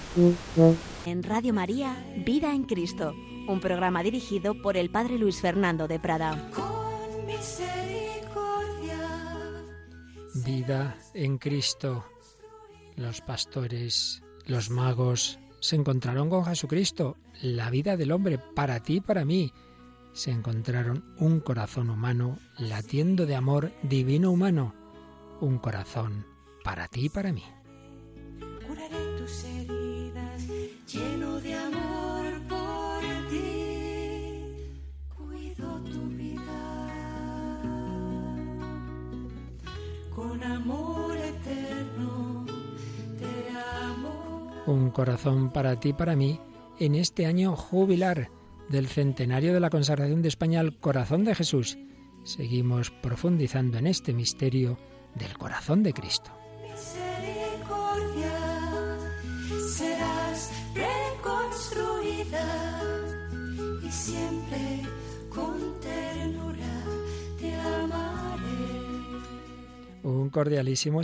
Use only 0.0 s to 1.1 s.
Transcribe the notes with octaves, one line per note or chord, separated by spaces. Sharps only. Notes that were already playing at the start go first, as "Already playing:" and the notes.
F3
E3